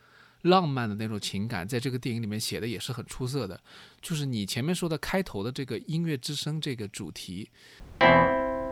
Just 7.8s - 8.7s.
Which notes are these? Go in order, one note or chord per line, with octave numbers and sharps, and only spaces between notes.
E2 B2 C4 E4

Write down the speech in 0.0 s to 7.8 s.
浪漫的那种情感，在这个电影里面写的也是很出色的。就是你前面说的开头的这个音乐之声这个主题，